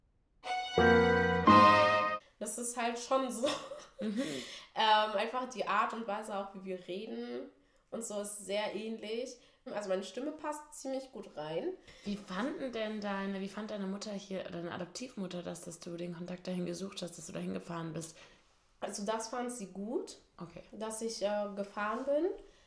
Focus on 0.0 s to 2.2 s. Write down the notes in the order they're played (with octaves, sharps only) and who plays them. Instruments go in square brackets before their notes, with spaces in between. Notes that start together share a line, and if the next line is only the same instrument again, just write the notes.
[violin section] F#5
[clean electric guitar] F2 F3 [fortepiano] A#3 [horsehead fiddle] B4
[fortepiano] G#2 [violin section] D#4 C5 [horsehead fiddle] D#5 [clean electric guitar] C6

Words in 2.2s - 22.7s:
das ist halt schon so. Mhm. ähm, einfach die Art und Weise auch, wie wir reden und so ist sehr ähnlich. Also meine Stimme passt ziemlich gut rein. Wie fanden denn deine, wie fand deine Mutter hier, deine Adoptivmutter das, dass du den Kontakt dahin gesucht hast, dass du dahin gefahren bist? Also das fand sie gut, okay. dass ich äh, gefahren bin,